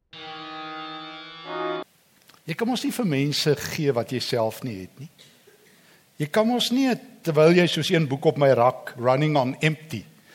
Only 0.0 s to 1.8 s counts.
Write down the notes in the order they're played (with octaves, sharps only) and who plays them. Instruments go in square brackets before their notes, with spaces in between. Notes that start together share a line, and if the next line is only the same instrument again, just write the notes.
[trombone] D#3 [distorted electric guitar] E3
[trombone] C#4 [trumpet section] D#4 F4 F#4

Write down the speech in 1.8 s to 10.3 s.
Jy kan mos nie vir mense gee wat jy self nie het nie. Jy kan mos nie terwyl jy soos een boek op my rak running on empty